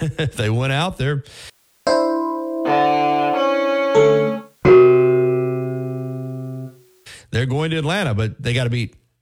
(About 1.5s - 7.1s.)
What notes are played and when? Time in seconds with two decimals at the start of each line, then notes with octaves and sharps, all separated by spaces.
1.87 D4 E4 C5
2.65 D3
3.36 C#4
3.95 D3 A3 A4
4.65 C3 F#4 A#4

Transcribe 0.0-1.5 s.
they went out, they're